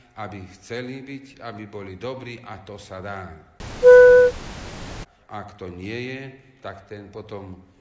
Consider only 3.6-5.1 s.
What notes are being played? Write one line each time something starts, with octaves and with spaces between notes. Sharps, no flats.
B4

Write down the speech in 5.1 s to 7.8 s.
Ak to nie je, tak ten potom